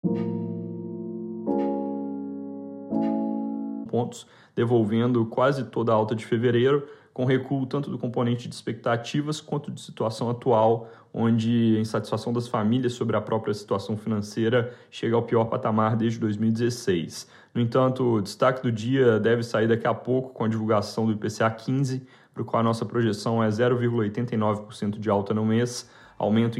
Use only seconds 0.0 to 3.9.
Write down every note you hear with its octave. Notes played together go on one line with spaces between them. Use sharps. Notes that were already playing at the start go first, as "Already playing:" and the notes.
A2 F3 A#3
G#3 C#4 F4 A#4
E3 A3 C#4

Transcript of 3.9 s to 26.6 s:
pontos, devolvendo quase toda a alta de fevereiro, com recuo tanto do componente de expectativas quanto de situação atual, onde a insatisfação das famílias sobre a própria situação financeira chega ao pior patamar desde 2016. No entanto, o destaque do dia deve sair daqui a pouco com a divulgação do IPCA 15, para o qual a nossa projeção é 0,89% de alta no mês, aumento